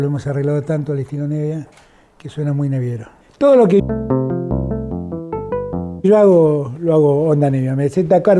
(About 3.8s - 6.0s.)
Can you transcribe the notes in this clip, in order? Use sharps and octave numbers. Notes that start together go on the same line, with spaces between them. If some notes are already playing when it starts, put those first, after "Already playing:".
Already playing: C2
A3
C3
F3
C2
A3
F2
E3
G1 A4
G1 B4
F2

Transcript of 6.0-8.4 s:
yo hago, lo hago onda Nevia. Me sé tocar